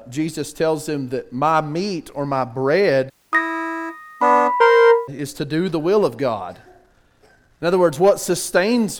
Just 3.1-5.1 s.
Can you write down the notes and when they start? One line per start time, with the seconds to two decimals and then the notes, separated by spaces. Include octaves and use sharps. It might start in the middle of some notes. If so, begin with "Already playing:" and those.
3.33 E4 D#6 A#6
4.21 B3 D4 B5
4.60 A#4 C5 C6